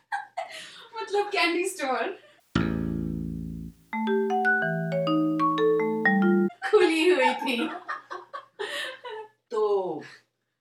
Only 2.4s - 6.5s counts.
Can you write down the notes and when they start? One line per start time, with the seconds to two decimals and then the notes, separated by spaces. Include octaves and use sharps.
2.55 A1 E2
3.93 A3
4.07 G4
4.30 F#5
4.45 F#6
4.62 E3
4.92 C#5
5.07 D#4
5.40 C#6
5.58 A4
5.80 A3
6.06 G3
6.22 F4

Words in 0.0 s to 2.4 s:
मतलब कैंडी स्टोर